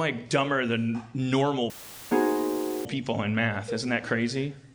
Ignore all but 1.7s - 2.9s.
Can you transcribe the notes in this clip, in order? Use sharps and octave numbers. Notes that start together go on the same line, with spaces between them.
B3 D#4 F#4 G#4 A#4 C5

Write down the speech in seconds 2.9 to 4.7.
people in math. Isn't that crazy?